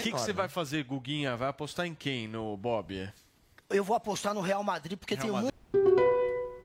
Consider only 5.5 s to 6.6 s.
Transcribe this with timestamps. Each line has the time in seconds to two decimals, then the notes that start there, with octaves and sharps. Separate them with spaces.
5.74 G4
5.86 F#4
5.98 B4